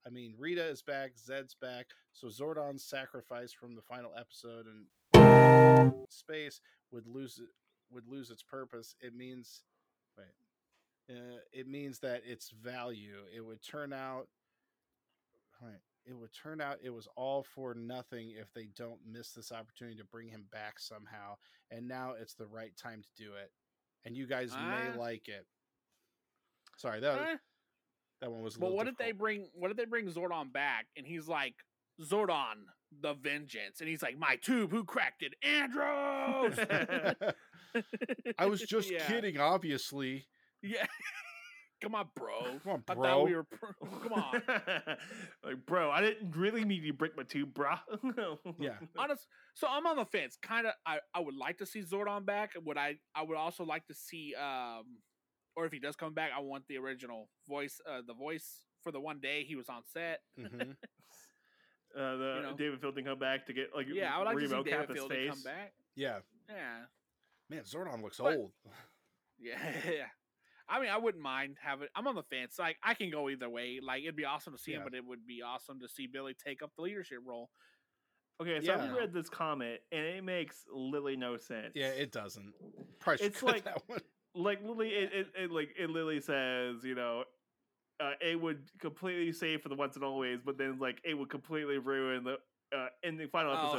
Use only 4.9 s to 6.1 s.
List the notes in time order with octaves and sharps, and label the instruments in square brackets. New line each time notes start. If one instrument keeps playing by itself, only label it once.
[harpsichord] C#2 [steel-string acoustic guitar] C3 [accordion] D#3 A5 [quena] A#4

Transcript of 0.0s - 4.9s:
I mean, Rita is back, Zed's back, so Zordon's sacrifice from the final episode in